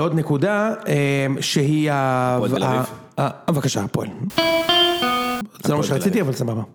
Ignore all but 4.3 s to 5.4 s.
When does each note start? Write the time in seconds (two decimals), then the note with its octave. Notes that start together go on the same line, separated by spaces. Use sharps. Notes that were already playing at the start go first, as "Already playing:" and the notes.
4.38 E4
4.69 F4
5.02 B3